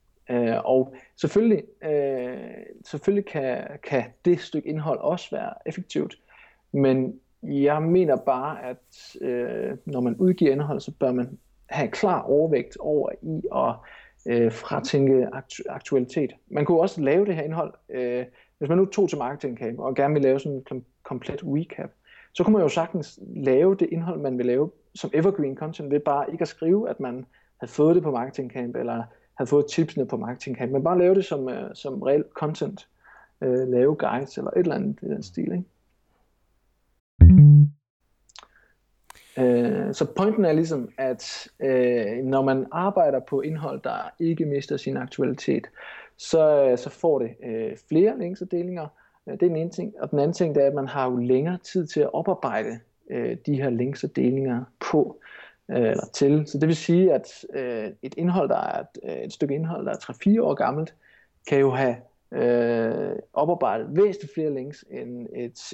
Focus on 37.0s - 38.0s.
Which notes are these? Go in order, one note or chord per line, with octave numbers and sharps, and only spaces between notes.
E2
F#3
D3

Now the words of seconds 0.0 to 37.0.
Øh, og selvfølgelig, øh, selvfølgelig kan, kan det stykke indhold også være effektivt, men jeg mener bare, at øh, når man udgiver indhold, så bør man have klar overvægt over i at øh, fratænke aktu- aktualitet. Man kunne også lave det her indhold, øh, hvis man nu tog til Marketing Camp og gerne vil lave sådan en kom- komplet recap, så kunne man jo sagtens lave det indhold, man vil lave som evergreen content, ved bare ikke at skrive, at man havde fået det på Marketing Camp, eller havde fået tipsene på Marketing Camp, men bare lave det som, uh, som reelt content, uh, lave guides eller et eller andet i den stil. Ikke?